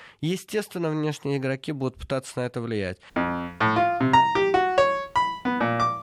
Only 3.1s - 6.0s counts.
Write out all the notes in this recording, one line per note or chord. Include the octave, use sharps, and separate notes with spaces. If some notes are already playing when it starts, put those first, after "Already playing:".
F2
A2
F4
C3
A#5
G4
F#4
C#5
B5
B3
A#2
D6